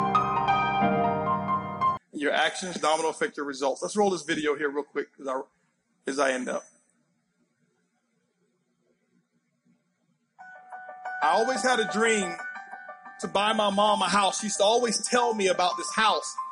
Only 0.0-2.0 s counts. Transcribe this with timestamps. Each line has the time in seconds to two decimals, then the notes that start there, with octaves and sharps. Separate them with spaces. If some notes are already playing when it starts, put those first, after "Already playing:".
Already playing: C2 C3 D#3 G3 G5 C6
0.15 D#6
0.36 A#5
0.48 G5
0.82 G2 D#3 A#3 D#4 F5
1.04 A#5
1.26 C6
1.48 C6
1.81 C6